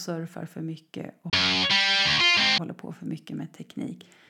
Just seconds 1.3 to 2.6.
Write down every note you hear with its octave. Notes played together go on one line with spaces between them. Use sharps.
F#2
G3
D2
F4
G#2 C4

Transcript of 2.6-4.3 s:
håller på för mycket med teknik.